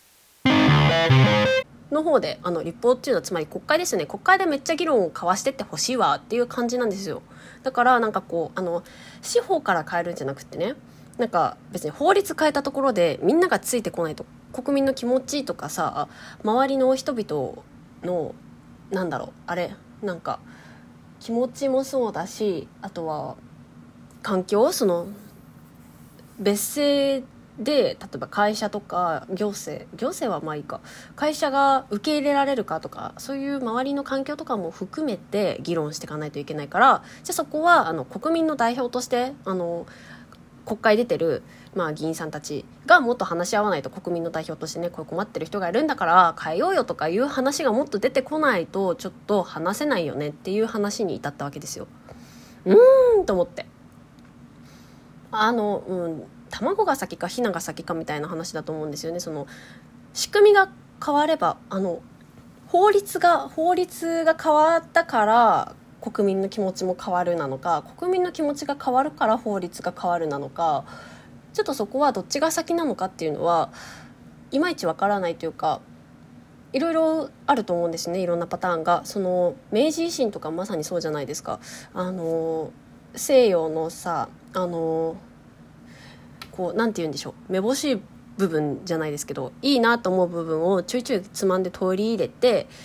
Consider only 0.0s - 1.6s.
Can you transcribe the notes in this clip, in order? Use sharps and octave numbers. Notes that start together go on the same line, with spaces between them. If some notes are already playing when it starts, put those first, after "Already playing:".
C4 D#4
D2
B4 E5
C3
G#3 C5
C5